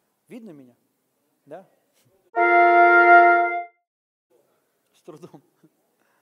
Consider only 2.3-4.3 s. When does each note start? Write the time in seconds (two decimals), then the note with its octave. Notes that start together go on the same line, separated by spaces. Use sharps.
2.36 F4 A4 A#4 F5